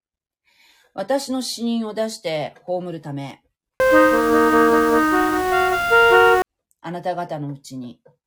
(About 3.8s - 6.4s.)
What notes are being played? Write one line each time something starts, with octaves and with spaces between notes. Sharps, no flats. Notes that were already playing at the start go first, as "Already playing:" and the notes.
Already playing: C5
D#4
A#3
D#4
A#3
D#4
D#4
F#4
F#4
F5
F5
A#4
F#4